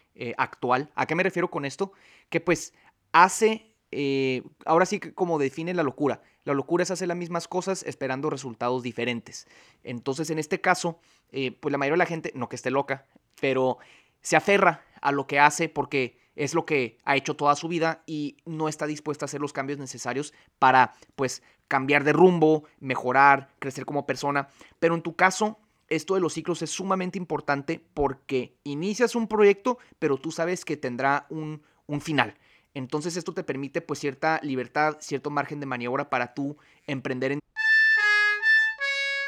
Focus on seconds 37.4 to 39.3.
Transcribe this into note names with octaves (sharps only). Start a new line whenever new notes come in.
A5
G#4
A5
C#5